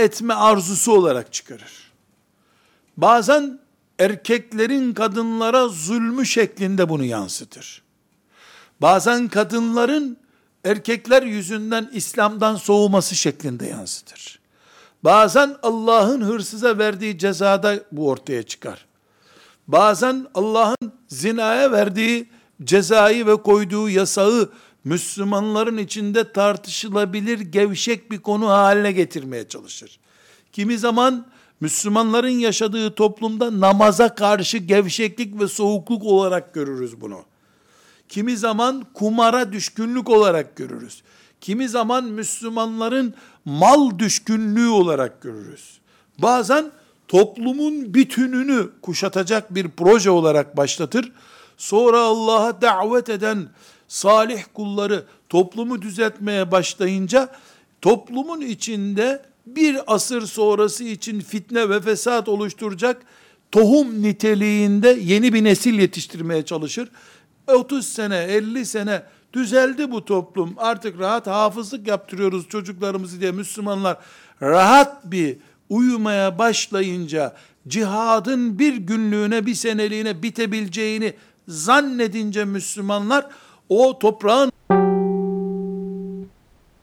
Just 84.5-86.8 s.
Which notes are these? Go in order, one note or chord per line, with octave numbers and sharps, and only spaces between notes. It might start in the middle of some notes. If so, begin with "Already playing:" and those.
F#3 G4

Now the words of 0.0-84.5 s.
etme arzusu olarak çıkarır. Bazen erkeklerin kadınlara zulmü şeklinde bunu yansıtır. Bazen kadınların erkekler yüzünden İslam'dan soğuması şeklinde yansıtır. Bazen Allah'ın hırsıza verdiği cezada bu ortaya çıkar. Bazen Allah'ın zinaya verdiği cezayı ve koyduğu yasağı Müslümanların içinde tartışılabilir gevşek bir konu haline getirmeye çalışır. Kimi zaman Müslümanların yaşadığı toplumda namaza karşı gevşeklik ve soğukluk olarak görürüz bunu. Kimi zaman kumara düşkünlük olarak görürüz. Kimi zaman Müslümanların mal düşkünlüğü olarak görürüz. Bazen toplumun bütününü kuşatacak bir proje olarak başlatır. Sonra Allah'a davet eden salih kulları toplumu düzeltmeye başlayınca toplumun içinde bir asır sonrası için fitne ve fesat oluşturacak tohum niteliğinde yeni bir nesil yetiştirmeye çalışır. 30 sene, 50 sene düzeldi bu toplum. Artık rahat hafızlık yaptırıyoruz çocuklarımızı diye Müslümanlar rahat bir uyumaya başlayınca cihadın bir günlüğüne, bir seneliğine bitebileceğini zannedince Müslümanlar o toprağın